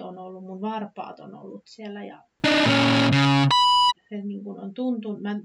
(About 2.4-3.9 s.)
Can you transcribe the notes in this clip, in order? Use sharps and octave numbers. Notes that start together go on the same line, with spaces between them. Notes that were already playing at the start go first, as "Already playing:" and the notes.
D4 D#4
A#2 C#4
C#3
B5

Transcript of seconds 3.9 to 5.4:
se niin kuin on tuntunut. Mä